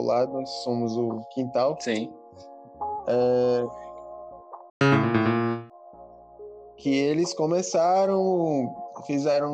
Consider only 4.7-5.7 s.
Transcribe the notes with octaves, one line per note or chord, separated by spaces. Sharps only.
C#3
A2
A#2
A2
A#2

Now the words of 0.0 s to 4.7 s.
lado, nós somos o quintal. Sim. É,